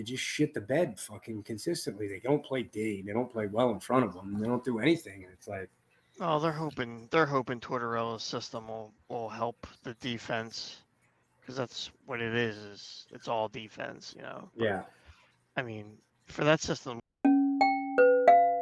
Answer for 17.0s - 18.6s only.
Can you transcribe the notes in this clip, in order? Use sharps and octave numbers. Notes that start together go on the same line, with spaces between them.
C#4
G5
B4
F5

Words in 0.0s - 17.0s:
just shit the bed fucking consistently. They don't play D. They don't play well in front of them. They don't do anything. And it's like, Oh, they're hoping they're hoping Tortorella's system will will help the defense because that's what it is. Is it's all defense, you know. yeah, I mean, for that system